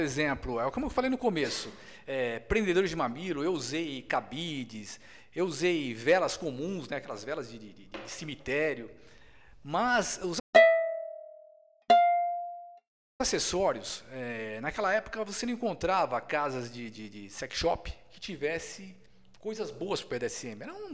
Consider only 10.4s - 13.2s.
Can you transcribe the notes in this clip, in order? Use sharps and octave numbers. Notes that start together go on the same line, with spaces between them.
D#5 E5
F5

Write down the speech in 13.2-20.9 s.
acessórios, é, naquela época você não encontrava casas de, de, de sex shop que tivesse coisas boas para o PDSM. Eram